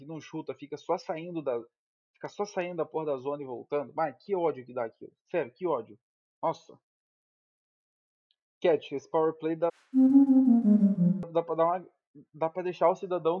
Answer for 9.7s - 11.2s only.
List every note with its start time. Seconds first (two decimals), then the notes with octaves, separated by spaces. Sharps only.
9.94 C4
10.11 C#4
10.28 C4
10.46 A#3
10.63 G#3
10.79 G3
10.96 F3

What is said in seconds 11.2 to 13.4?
dá, pra, dar uma, dá pra deixar o cidadão